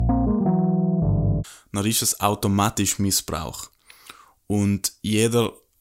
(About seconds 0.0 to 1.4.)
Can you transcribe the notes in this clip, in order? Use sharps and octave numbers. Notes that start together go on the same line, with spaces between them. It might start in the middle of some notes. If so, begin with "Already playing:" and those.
Already playing: A#1
A#3 C4
G#3 A#3
G3
E3 F#3
G#1 G2 D3